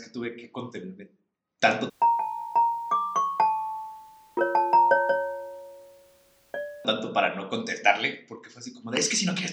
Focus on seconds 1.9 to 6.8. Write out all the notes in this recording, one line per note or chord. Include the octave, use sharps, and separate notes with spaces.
A#5
A5
A#5
D6
C#6
A5
F4 A#4 C#5
A5
A#5
C#5
C#5
D5